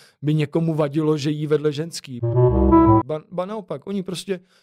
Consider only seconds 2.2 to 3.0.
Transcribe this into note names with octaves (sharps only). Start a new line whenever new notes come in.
A#2
B2
C2
E4
A2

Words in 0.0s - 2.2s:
by někomu vadilo, že jí vedle ženský.